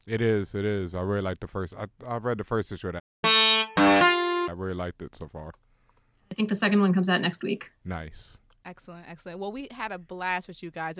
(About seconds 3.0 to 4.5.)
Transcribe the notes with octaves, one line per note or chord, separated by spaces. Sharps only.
A3
G2
F4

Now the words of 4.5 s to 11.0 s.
I really liked it so far. I think the second one comes out next week. Nice. Excellent, excellent. Well, we had a blast with you guys.